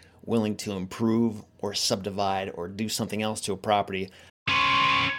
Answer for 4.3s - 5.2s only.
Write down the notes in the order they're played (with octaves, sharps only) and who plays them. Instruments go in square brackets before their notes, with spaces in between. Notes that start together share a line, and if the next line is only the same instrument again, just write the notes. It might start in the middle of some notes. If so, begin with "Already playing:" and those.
[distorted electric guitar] C#4 B4 [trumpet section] C6 C#6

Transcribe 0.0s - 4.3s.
willing to improve or subdivide or do something else to a property